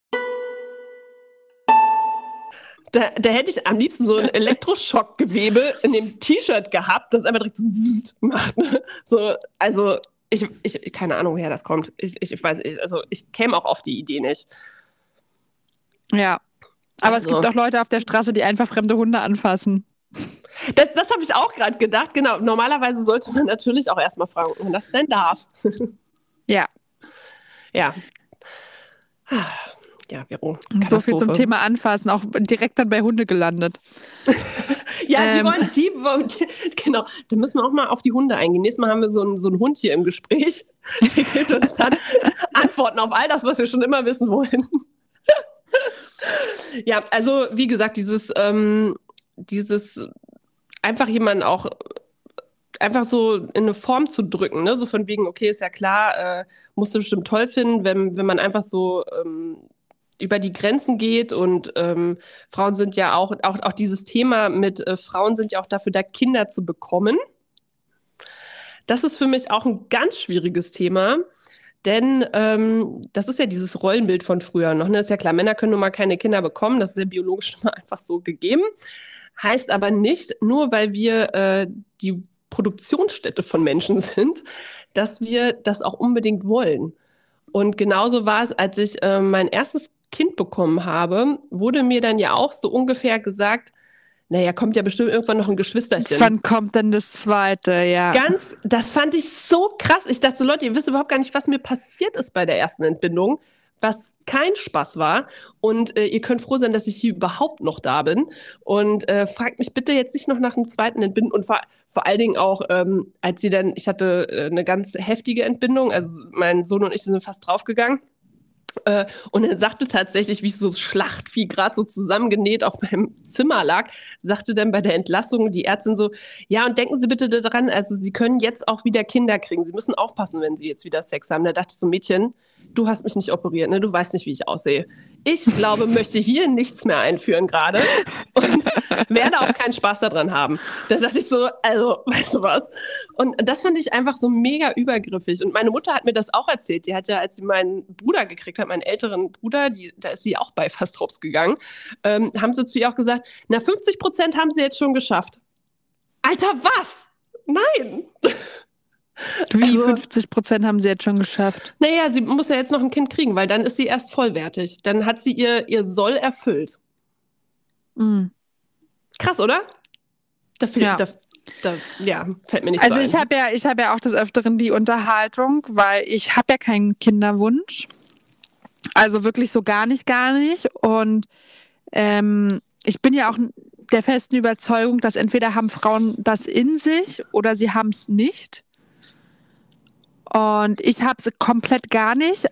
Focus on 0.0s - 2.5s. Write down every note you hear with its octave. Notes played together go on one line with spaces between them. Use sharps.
B4
A5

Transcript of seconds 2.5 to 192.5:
da, da hätte ich am liebsten so ein Elektroschockgewebe in dem T-Shirt gehabt, das einfach direkt so macht. So, also ich, ich, keine Ahnung, woher das kommt. Ich, ich, ich weiß, ich, also ich käme auch auf die Idee nicht. Ja. Aber also. es gibt auch Leute auf der Straße, die einfach fremde Hunde anfassen. Das, das habe ich auch gerade gedacht. Genau. Normalerweise sollte man natürlich auch erstmal fragen, ob man das denn darf. ja. Ja. Ja, Vero. So viel zum Thema Anfassen, auch direkt dann bei Hunde gelandet. ja, die ähm. wollen, die, die, genau, da müssen wir auch mal auf die Hunde eingehen. Nächstes Mal haben wir so einen, so einen Hund hier im Gespräch. Der gibt uns dann Antworten auf all das, was wir schon immer wissen wollen. Ja, also wie gesagt, dieses, ähm, dieses einfach jemanden auch einfach so in eine Form zu drücken, ne? So von wegen, okay, ist ja klar, äh, musst du bestimmt toll finden, wenn, wenn man einfach so ähm, über die Grenzen geht und ähm, Frauen sind ja auch, auch, auch dieses Thema mit äh, Frauen sind ja auch dafür da, Kinder zu bekommen. Das ist für mich auch ein ganz schwieriges Thema, denn ähm, das ist ja dieses Rollenbild von früher noch. Ne? Ist ja klar, Männer können nun mal keine Kinder bekommen, das ist ja biologisch mal einfach so gegeben. Heißt aber nicht, nur weil wir äh, die Produktionsstätte von Menschen sind, dass wir das auch unbedingt wollen. Und genauso war es, als ich äh, mein erstes Kind bekommen habe, wurde mir dann ja auch so ungefähr gesagt, naja, kommt ja bestimmt irgendwann noch ein Geschwisterchen. Wann kommt denn das zweite, ja. Ganz, das fand ich so krass. Ich dachte so, Leute, ihr wisst überhaupt gar nicht, was mir passiert ist bei der ersten Entbindung, was kein Spaß war. Und äh, ihr könnt froh sein, dass ich hier überhaupt noch da bin. Und äh, fragt mich bitte jetzt nicht noch nach dem zweiten Entbinden. Und vor, vor allen Dingen auch, ähm, als sie dann, ich hatte äh, eine ganz heftige Entbindung, also mein Sohn und ich sind fast draufgegangen. Äh, und er sagte tatsächlich, wie ich so Schlachtvieh gerade so zusammengenäht auf meinem Zimmer lag, sagte dann bei der Entlassung die Ärztin so, ja, und denken Sie bitte daran, also Sie können jetzt auch wieder Kinder kriegen. Sie müssen aufpassen, wenn Sie jetzt wieder Sex haben. Da dachte ich so, Mädchen, du hast mich nicht operiert, ne? Du weißt nicht, wie ich aussehe ich glaube, möchte hier nichts mehr einführen gerade und werde auch keinen Spaß daran haben. Da dachte ich so, also, weißt du was? Und das fand ich einfach so mega übergriffig. Und meine Mutter hat mir das auch erzählt. Die hat ja, als sie meinen Bruder gekriegt hat, meinen älteren Bruder, die, da ist sie auch bei fast hops gegangen, ähm, haben sie zu ihr auch gesagt, na, 50 Prozent haben sie jetzt schon geschafft. Alter, was? Nein! Wie also, 50 Prozent haben sie jetzt schon geschafft? Naja, sie muss ja jetzt noch ein Kind kriegen, weil dann ist sie erst vollwertig. Dann hat sie ihr, ihr Soll erfüllt. Mhm. Krass, oder? Dafür, ja. Da, da, ja, fällt mir nicht also so ich habe ja, ich habe ja auch des Öfteren die Unterhaltung, weil ich habe ja keinen Kinderwunsch. Also wirklich so gar nicht, gar nicht. Und ähm, ich bin ja auch der festen Überzeugung, dass entweder haben Frauen das in sich oder sie haben es nicht. Und ich habe es komplett gar nicht.